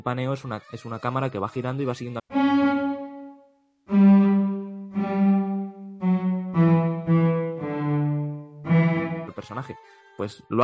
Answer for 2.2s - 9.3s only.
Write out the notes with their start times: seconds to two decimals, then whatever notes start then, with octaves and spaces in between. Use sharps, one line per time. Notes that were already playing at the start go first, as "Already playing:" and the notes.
2.31 C#4
3.89 G3
4.95 G3
6.01 F#3
6.54 E3
7.07 E3
7.60 D3
8.65 E3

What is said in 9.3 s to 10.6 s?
al personaje. Pues lo